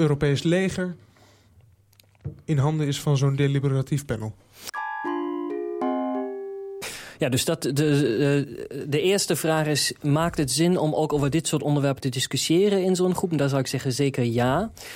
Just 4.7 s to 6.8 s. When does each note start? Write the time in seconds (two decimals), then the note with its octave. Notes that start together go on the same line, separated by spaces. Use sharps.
4.74 G#5 A5 B5 D6 G#6
5.04 D4 F4 B5 C6
5.50 F4 G#4
5.81 C4 D#5 F#5 G#5 C6
6.15 G4